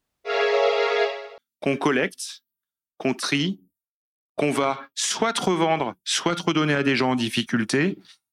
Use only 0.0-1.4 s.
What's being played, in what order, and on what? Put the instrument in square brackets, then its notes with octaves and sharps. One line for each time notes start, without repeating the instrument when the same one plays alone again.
[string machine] G#4 A#4 C#5 E5 F5